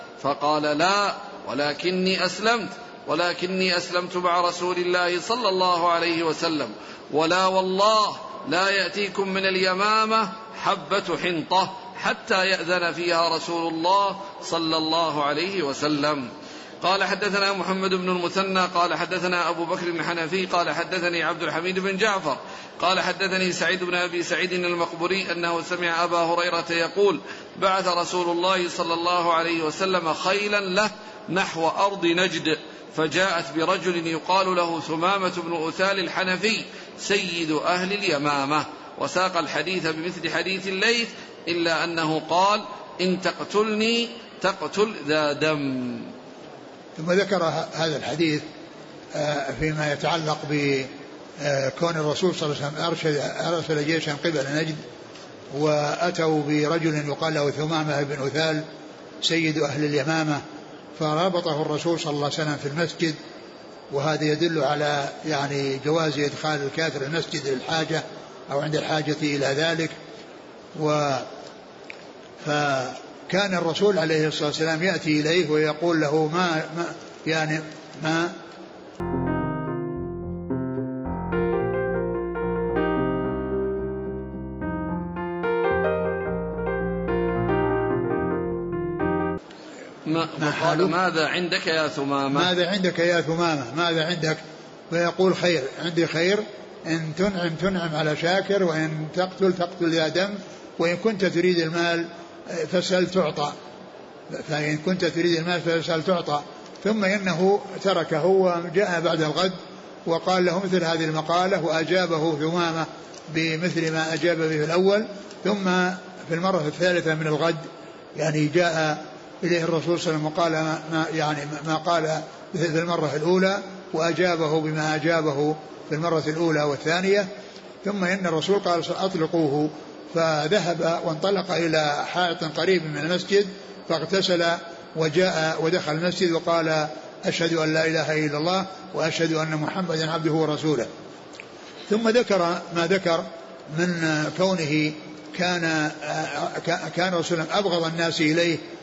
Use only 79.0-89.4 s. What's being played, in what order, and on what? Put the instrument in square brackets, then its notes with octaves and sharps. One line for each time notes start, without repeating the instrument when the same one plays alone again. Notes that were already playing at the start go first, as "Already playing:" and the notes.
Already playing: [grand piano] F1 F4
C3
D#4
D#3
C3 F4
F1
F2
C3
C3
F1
A#1 F4 A#4
G4 C5
A#2
G4 C5
A#1
F4 A#4
A#1 F4
F4 A#4
A#1
F4 A#4
A#1
D#4 G4
C3
C2
G3
C2
C2
C2
F2 D#4
F3
F3 F4
F3 F4 A#4
G4 C5
F2
A#4 D#5
F3
G4 C5
C5
A#1 A#4 D#5
A#1 A#4
G4 C5
A#1
A#1 F4 A#4
F4
A#2
D#4 G4
F3
D#4 G4
C3 F4
A#4
D#4 G4
F2
F4 A#4
F1
F4
D#3 F4
F2 D#4 G4
G4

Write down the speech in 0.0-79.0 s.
فقال لا ولكني أسلمت. ولكني أسلمت مع رسول الله صلى الله عليه وسلم. ولا والله لا يأتيكم من اليمامة حبة حنطة حتى يأذن فيها رسول الله صلى الله عليه وسلم. قال حدثنا محمد بن المثنى قال حدثنا أبو بكر الحنفي قال حدثني عبد الحميد بن جعفر قال حدثني سعيد بن أبي سعيد المقبري أنه سمع أبا هريرة يقول بعث رسول الله صلى الله عليه وسلم خيلا له نحو أرض نجد. فجاءت برجل يقال له ثمامة بن أثال الحنفي سيد أهل اليمامة. وساق الحديث بمثل حديث الليث إلا أنه قال إن تقتلني تقتل ذا دم. ثم ذكر هذا الحديث آه، فيما يتعلق بكون الرسول صلى الله عليه وسلم أرشد أرسل جيشا قبل نجد وأتوا برجل يقال له ثمامة بن أثال سيد أهل اليمامة. فرابطه الرسول صلى الله عليه وسلم في المسجد وهذا يدل على يعني جواز إدخال الكافر المسجد للحاجة أو عند الحاجة إلى ذلك. و ف كان الرسول عليه الصلاة والسلام يأتي إليه ويقول له ما, ما يعني ما؟